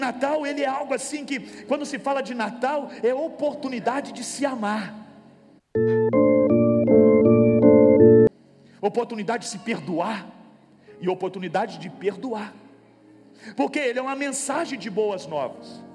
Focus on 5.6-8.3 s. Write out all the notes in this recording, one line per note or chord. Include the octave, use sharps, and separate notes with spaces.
A#2 A4
A3 D4 C5
A#2 D5
A3 D4 C5
A#2 D5
A3 D4 C5
A#2 A4